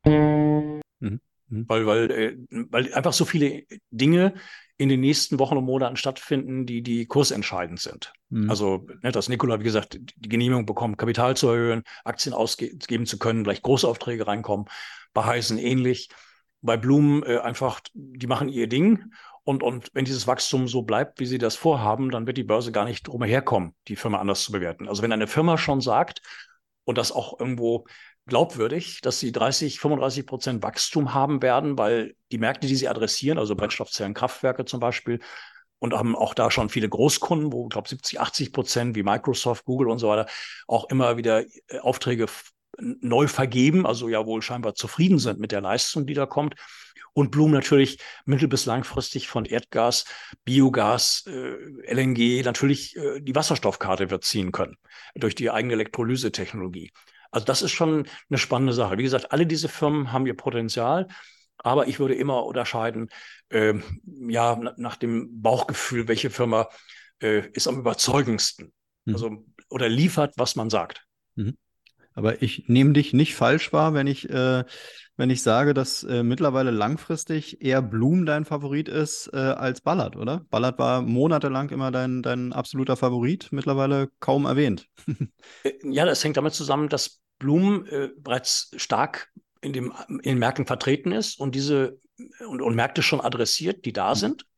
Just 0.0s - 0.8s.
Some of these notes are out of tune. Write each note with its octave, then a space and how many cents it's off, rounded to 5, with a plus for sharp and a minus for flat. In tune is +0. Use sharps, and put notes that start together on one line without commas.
D3 +40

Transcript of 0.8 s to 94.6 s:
Mhm. Mhm. Weil, weil, äh, weil einfach so viele Dinge in den nächsten Wochen und Monaten stattfinden, die, die kursentscheidend sind. Mhm. Also, ne, dass Nikola, wie gesagt, die Genehmigung bekommt, Kapital zu erhöhen, Aktien ausgeben zu können, gleich Großaufträge reinkommen. Bei Heisen ähnlich. Bei Blumen äh, einfach, die machen ihr Ding und, und wenn dieses Wachstum so bleibt, wie sie das vorhaben, dann wird die Börse gar nicht drum herkommen, die Firma anders zu bewerten. Also wenn eine Firma schon sagt und das auch irgendwo glaubwürdig, dass sie 30, 35 Prozent Wachstum haben werden, weil die Märkte, die sie adressieren, also Brennstoffzellen, Kraftwerke zum Beispiel, und haben auch da schon viele Großkunden, wo, ich glaube, 70, 80 Prozent wie Microsoft, Google und so weiter auch immer wieder äh, Aufträge neu vergeben, also ja wohl scheinbar zufrieden sind mit der Leistung, die da kommt und Bloom natürlich mittel- bis langfristig von Erdgas, Biogas, äh, LNG natürlich äh, die Wasserstoffkarte wird ziehen können durch die eigene Elektrolyse-Technologie. Also das ist schon eine spannende Sache. Wie gesagt, alle diese Firmen haben ihr Potenzial, aber ich würde immer unterscheiden, äh, ja, nach dem Bauchgefühl, welche Firma äh, ist am überzeugendsten. Mhm. Also, oder liefert, was man sagt. Mhm. Aber ich nehme dich nicht falsch wahr, wenn ich, äh, wenn ich sage, dass äh, mittlerweile langfristig eher Bloom dein Favorit ist äh, als Ballard, oder? Ballard war monatelang immer dein, dein absoluter Favorit, mittlerweile kaum erwähnt. Äh, ja, das hängt damit zusammen, dass Bloom äh, bereits stark in, dem, in den Märkten vertreten ist und diese und, und Märkte schon adressiert, die da mhm. sind.